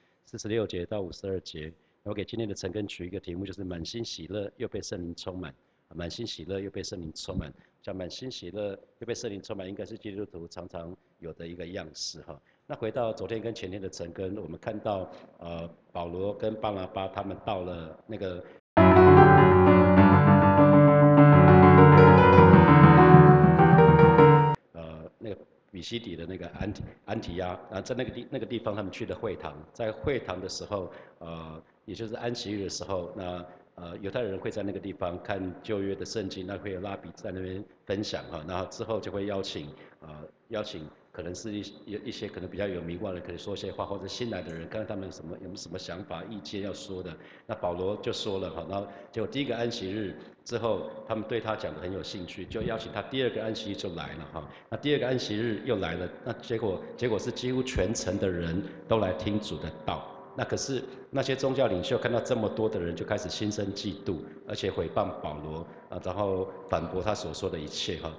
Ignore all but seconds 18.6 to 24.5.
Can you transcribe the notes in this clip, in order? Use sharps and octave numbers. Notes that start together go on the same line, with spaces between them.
F#2 E4
F#2
F#4
D3
G4
F#2
F#2
F#2
F#2 D4
F#2
G2 D4
D3
G2
G2
D3 D4
D3
D3
D3
D3 D4
F#2
F#2 F#4
D3
D3 A#4
F#2
A#4
F#2
B4
F#2
B4
E2 A#4
E2
D3
E2
D3 F#4
E2
E2
E2
E2 G4
E2
A#4
E2
E2 A#4
D3 A#4